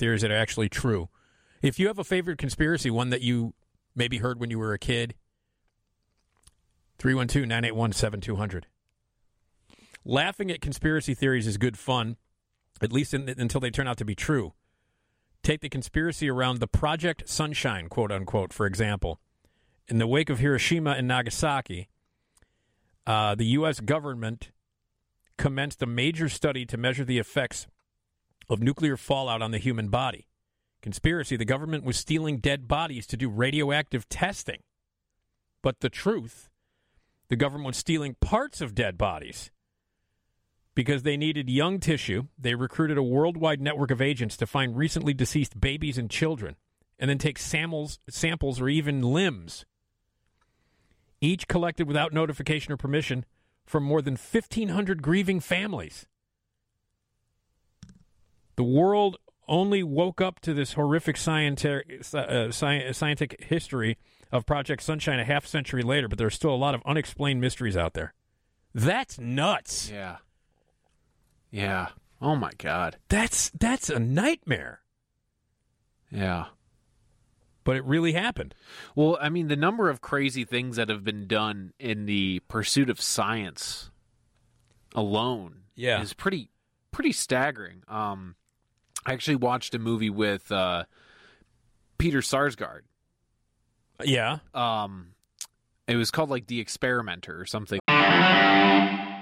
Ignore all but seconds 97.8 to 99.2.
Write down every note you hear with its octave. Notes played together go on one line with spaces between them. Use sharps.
D3
G2
F2
F#3
G2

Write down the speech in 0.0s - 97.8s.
theories that are actually true. If you have a favorite conspiracy, one that you maybe heard when you were a kid, 312 981 7200. Laughing at conspiracy theories is good fun, at least in, until they turn out to be true. Take the conspiracy around the Project Sunshine, quote unquote, for example. In the wake of Hiroshima and Nagasaki, uh, the U.S. government commenced a major study to measure the effects of nuclear fallout on the human body. Conspiracy the government was stealing dead bodies to do radioactive testing. But the truth, the government was stealing parts of dead bodies because they needed young tissue. They recruited a worldwide network of agents to find recently deceased babies and children and then take samples, samples or even limbs, each collected without notification or permission from more than 1,500 grieving families. The world only woke up to this horrific scientific, uh, scientific history of Project Sunshine a half century later, but there's still a lot of unexplained mysteries out there. That's nuts. Yeah. Yeah. Oh my god. That's that's a nightmare. Yeah. But it really happened. Well, I mean, the number of crazy things that have been done in the pursuit of science alone Yeah. is pretty pretty staggering. Um I actually watched a movie with uh Peter Sarsgaard. Yeah. Um it was called like The Experimenter or something.